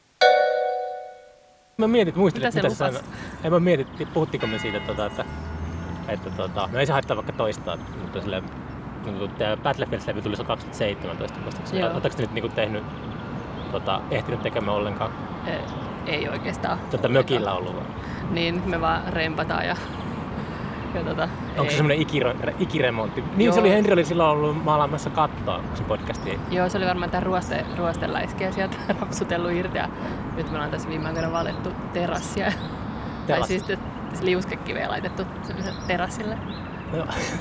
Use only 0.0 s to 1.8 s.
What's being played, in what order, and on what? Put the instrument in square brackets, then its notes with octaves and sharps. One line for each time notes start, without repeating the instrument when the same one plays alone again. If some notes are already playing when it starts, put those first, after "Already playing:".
[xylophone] B4 C5 D5 D#5 F#5 F#6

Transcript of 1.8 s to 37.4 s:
mä mietin, että muistelin, Mitä että se mitä se sanoi. En mä mietin, että puhuttiinko me siitä, tota, että, että tota, no ei se haittaa vaikka toistaa, mutta silleen, niin tämä Battlefield-levy tuli se 2017 muistaakseni. Oletteko te nyt niin tehnyt, tota, ehtinyt tekemään ollenkaan? Ei, ei oikeastaan. Tätä mökillä ollut vaan. Niin, me vaan rempataan ja Ja tota, Onko se semmoinen ikiro, ikiremontti? Niin Joo. se oli, Henri oli silloin ollut maalaamassa kattoa, kun se podcasti. Joo, se oli varmaan tämä ruoste, ruosteläiskiä sieltä rapsutellut irti ja nyt me ollaan tässä viime aikoina valettu terassia. Tai Terassi. siis te- liuskekiveä laitettu sellaiselle Joo.